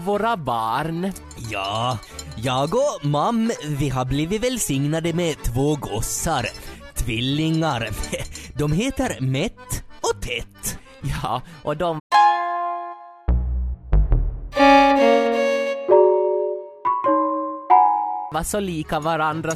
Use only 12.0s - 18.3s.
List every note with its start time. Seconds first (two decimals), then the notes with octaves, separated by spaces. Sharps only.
12.12 F4 G#5
13.28 B1
13.92 G#1
14.11 E1
14.54 C#4 D5
14.97 A#3 C#5
15.33 C#5
15.88 F#4 G#4 D5 A#5
16.85 B5 C#6
17.04 D#4 C#5 C6
17.70 F#5 G#5 A#5 B5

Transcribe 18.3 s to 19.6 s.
var så lika varandra